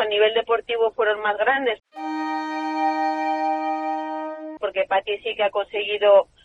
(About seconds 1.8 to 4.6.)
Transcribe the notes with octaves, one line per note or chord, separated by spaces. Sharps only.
D#4 D#5 G5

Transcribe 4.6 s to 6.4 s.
porque Pati sí que ha conseguido